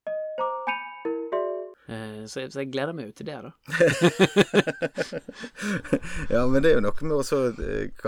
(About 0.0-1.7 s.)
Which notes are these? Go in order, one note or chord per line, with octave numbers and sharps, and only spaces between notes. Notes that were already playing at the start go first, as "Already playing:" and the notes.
D#5
C5 A#5 D6
G#5 B5 G6 C#7 D#7 F7
E4 A#4
F#4 G#4 D5 E5 C6